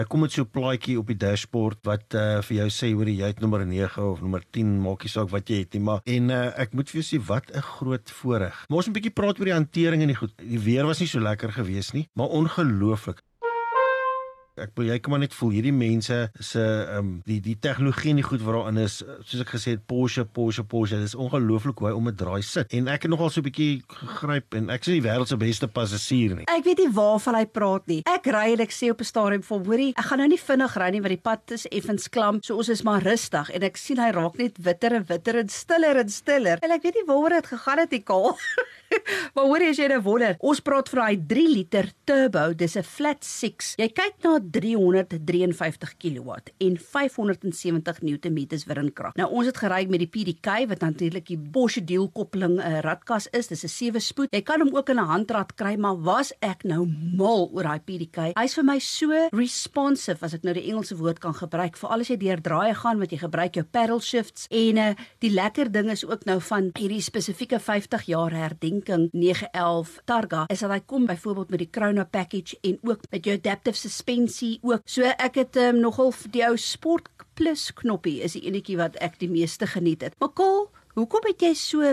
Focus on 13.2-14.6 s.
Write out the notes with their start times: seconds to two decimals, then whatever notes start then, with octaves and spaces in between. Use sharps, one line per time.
13.43 A#4
13.75 C5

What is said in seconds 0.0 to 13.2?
Hy kom met so 'n plaatjie op die dashboard wat uh vir jou sê hoor jy het nommer 9 of nommer 10, maak nie saak wat jy het nie, maar en uh ek moet vir jou sê wat 'n groot voorreg. Maar ons 'n bietjie praat oor die hantering en die goed. Die weer was nie so lekker gewees nie, maar ongelooflik.